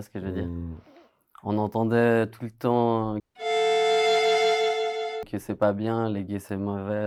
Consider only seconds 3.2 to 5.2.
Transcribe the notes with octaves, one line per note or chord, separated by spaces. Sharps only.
A4 F5 F#5